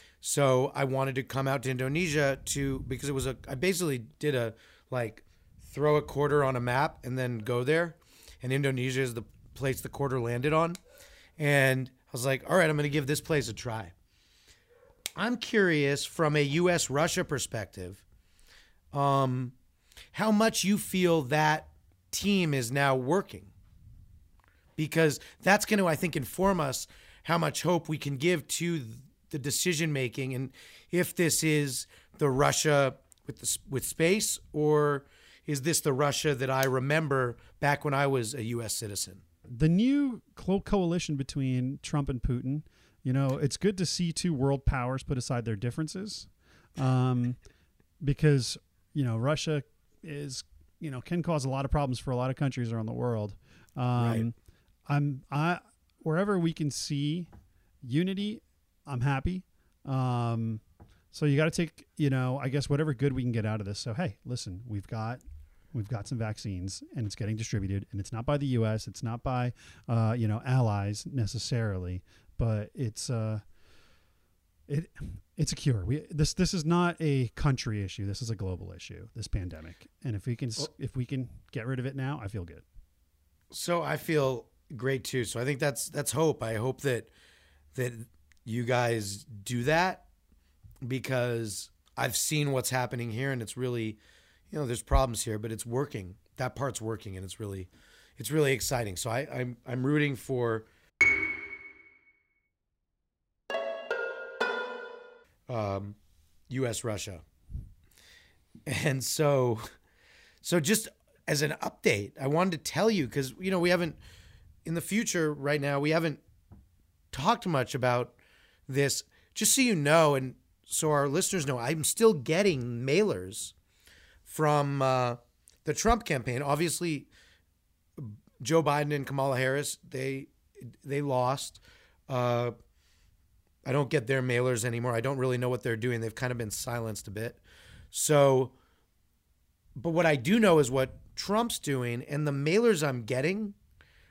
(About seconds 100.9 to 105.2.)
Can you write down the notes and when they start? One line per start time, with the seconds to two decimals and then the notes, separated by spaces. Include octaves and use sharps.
101.01 C#7
103.50 C#5 E5
103.91 A#4 C5
104.40 A#4 B4 D5